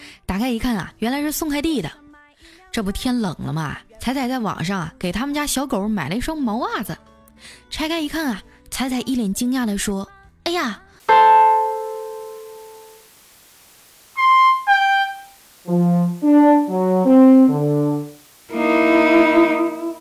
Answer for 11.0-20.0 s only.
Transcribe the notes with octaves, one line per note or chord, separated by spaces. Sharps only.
A4 C5 A5
C6
G5
F3
D4
F#3
C4
D3
A#3 D#4 E4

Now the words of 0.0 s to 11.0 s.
打开一看啊，原来是送快递的。这不天冷了嘛，彩彩在网上啊给他们家小狗买了一双毛袜子。拆开一看啊，彩彩一脸惊讶的说：“哎呀，